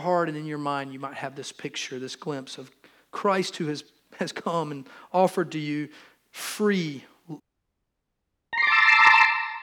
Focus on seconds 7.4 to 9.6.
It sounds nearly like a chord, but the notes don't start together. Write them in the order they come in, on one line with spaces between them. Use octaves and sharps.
A#5 C6 D6 A5 E6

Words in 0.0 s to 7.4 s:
heart and in your mind you might have this picture, this glimpse of Christ who has, has come and offered to you free,